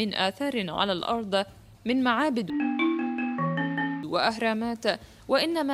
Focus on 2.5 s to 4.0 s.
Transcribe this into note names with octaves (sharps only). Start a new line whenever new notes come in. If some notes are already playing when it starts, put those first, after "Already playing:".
Already playing: D4
B3
E4
B3
B3
E3
C#4
C#4